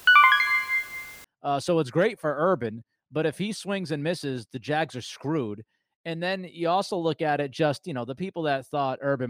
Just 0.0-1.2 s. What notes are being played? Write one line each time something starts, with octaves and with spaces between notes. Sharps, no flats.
F#6
D6
C6
G#6
C7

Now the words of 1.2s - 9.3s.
Uh, so it's great for Urban, but if he swings and misses, the Jags are screwed. And then you also look at it just, you know, the people that thought Urban